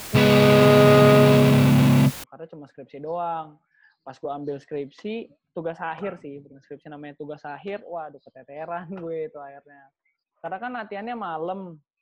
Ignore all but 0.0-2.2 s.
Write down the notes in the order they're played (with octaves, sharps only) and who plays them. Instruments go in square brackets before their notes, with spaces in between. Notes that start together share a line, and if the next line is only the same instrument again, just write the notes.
[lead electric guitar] C#2 B3 [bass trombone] G#3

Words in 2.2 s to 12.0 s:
Karena cuma skripsi doang. Pas gue ambil skripsi, tugas akhir sih. Bukan skripsi namanya tugas akhir, waduh keteteran gue itu akhirnya. Karena kan latihannya malam.